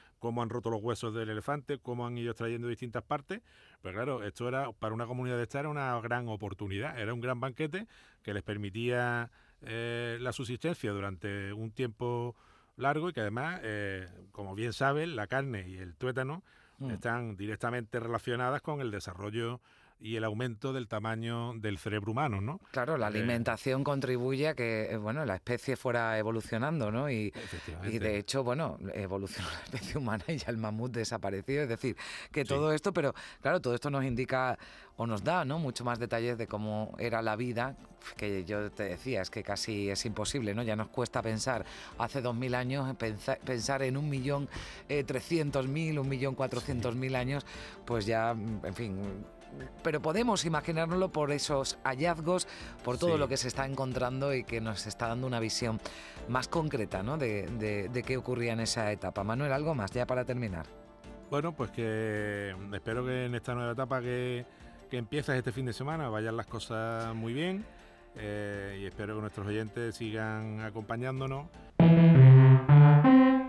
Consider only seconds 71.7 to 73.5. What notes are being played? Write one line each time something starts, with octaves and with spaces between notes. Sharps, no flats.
E3
E3
C3
D3
C4